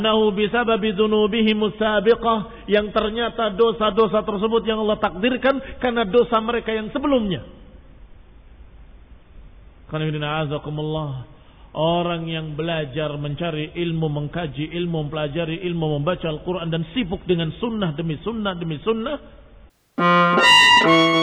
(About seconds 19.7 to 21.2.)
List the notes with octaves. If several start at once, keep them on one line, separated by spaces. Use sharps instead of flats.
F3
A#5 B5
E3 C#6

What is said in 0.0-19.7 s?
annahu bisababi dzunubihim musabiqah yang ternyata dosa-dosa tersebut yang Allah takdirkan karena dosa mereka yang sebelumnya. Karena Orang yang belajar mencari ilmu, mengkaji ilmu, mempelajari ilmu, membaca Al-Quran dan sibuk dengan sunnah demi sunnah demi sunnah,